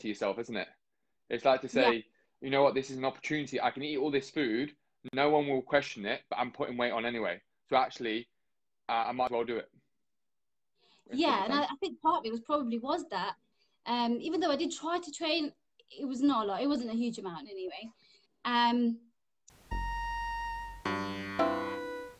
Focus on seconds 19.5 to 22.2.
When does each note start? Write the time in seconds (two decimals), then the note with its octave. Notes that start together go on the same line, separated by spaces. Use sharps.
19.72 F#1 A#5
20.85 G2 F#3
21.39 C4 D4 E4 F4 B4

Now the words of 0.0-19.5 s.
to yourself, isn't it? It's like to say, you know what, this is an opportunity. I can eat all this food. No one will question it, but I'm putting weight on anyway. So actually, uh, I might as well do it. yeah, and I, I think part of it was probably was that. Um, even though I did try to train, it was not a lot. It wasn't a huge amount anyway. Um,